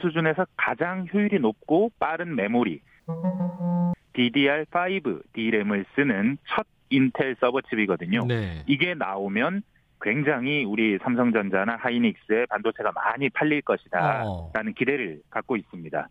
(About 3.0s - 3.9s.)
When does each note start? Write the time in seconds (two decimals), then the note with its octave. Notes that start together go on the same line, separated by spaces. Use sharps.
3.08 E3
3.23 F#3
3.39 F3
3.55 F3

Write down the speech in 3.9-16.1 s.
DDR5 D램을 쓰는 첫 인텔 서버 칩이거든요. 네. 이게 나오면 굉장히 우리 삼성전자나 하이닉스의 반도체가 많이 팔릴 것이다라는 어. 기대를 갖고 있습니다.